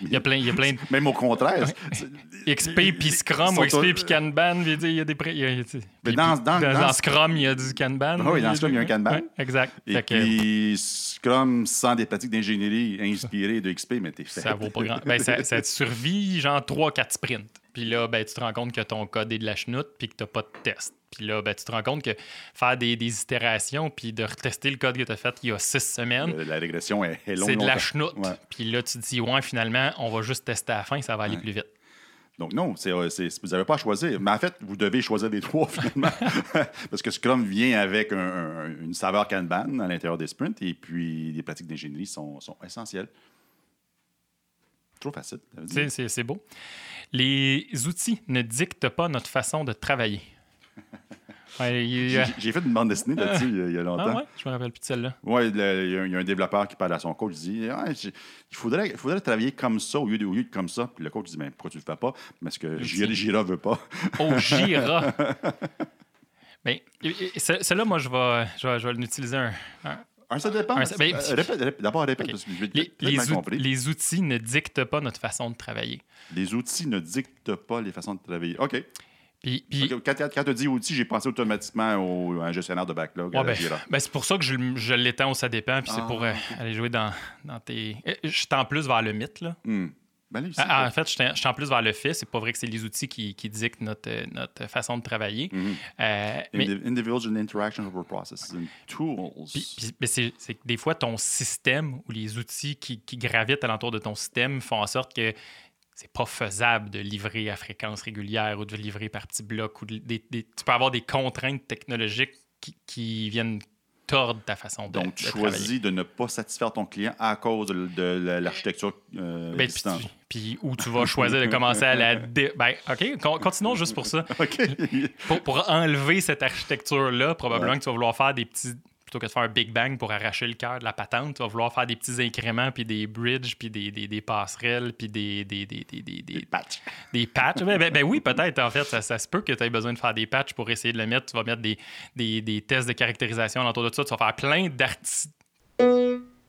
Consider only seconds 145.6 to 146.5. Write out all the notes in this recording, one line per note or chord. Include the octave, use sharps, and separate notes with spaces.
B3